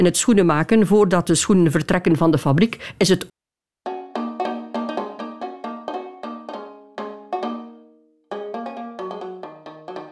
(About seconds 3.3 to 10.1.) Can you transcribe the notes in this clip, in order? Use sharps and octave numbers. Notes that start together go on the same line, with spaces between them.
C#4 F#4
A#3 D#4
F#4
A#3 D#4
A#3 D#4
D#4
G#3 C#4
A#3 D#4
C#4 F#4
A#3 D#4
D#4
C#4 F#4
A#3 D#4
D#4
G#3 C#4
G#3 C#4
F#4
A#3 D#4
G#3 C#4
A#3
C#4
A#3
F#3
G#3
F#3
D#3
D#3
F#3
D#3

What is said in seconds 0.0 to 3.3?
in het schoenen maken, voordat de schoenen vertrekken van de fabriek, is het